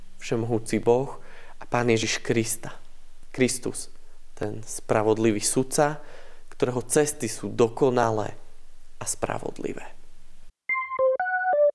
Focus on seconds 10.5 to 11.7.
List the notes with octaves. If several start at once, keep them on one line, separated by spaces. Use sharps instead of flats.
C6
C5
F#5
D5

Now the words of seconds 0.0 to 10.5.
všemohúci Boh a Pán Ježiš Krista. Kristus, ten spravodlivý sudca, ktorého cesty sú dokonalé a spravodlivé.